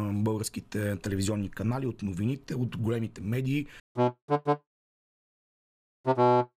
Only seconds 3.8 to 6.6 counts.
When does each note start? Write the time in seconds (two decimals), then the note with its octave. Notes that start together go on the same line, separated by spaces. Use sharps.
3.97 B2
4.30 D3
4.47 D3
6.06 C3
6.17 B2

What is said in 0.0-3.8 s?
българските телевизионни канали, от новините, от големите медии,